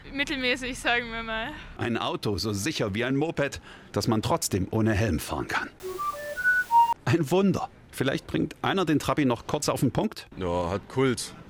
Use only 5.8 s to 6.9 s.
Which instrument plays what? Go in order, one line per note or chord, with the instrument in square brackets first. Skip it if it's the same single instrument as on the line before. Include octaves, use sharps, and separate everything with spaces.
[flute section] F#4
D6
D5
F#6
A#5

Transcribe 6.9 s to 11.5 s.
Ein Wunder. Vielleicht bringt einer den Trabi noch kurz auf den Punkt? Ja, hat Kult.